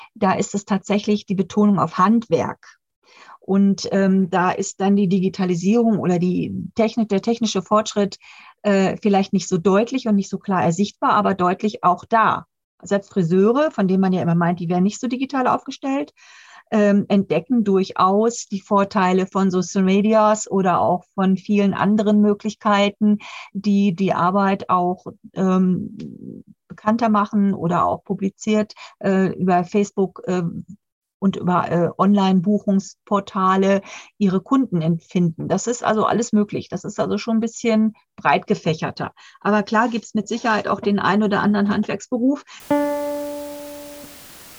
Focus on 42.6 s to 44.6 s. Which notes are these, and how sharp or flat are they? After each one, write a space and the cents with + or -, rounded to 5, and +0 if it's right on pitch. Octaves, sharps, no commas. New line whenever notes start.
D4 -20